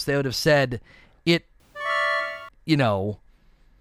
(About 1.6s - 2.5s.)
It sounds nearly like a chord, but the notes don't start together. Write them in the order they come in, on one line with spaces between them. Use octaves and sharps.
D5 C#6 E5 F6